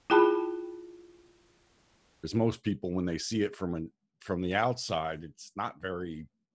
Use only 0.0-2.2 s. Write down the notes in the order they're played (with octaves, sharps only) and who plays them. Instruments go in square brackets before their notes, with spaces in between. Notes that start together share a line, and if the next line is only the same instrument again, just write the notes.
[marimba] E4 F4 G#4 G5 A5 B5